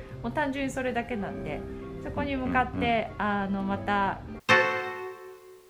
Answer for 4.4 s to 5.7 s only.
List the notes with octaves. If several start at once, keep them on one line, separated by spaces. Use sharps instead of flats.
F#4 A4 C5